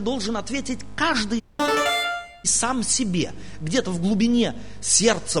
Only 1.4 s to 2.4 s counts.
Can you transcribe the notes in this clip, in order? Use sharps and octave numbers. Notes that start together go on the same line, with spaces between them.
D4
A4
D5
F5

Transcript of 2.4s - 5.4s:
сам себе, где-то в глубине сердца,